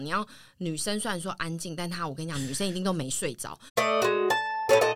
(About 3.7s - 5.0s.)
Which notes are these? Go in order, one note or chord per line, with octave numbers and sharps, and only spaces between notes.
A3 D5 D#5
G#3 F#4
A5
A2 C3 C#4 A4
A#2 A4 D#5 F#5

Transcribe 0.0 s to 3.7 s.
你要女生虽然说安静，但她我跟你讲，女生一定都没睡着。